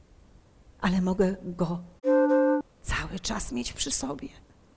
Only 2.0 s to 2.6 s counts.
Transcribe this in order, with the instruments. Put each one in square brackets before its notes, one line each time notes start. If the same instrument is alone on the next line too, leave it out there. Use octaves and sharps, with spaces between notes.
[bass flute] D4 [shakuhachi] C5
[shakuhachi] C5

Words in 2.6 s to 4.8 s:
cały czas mieć przy sobie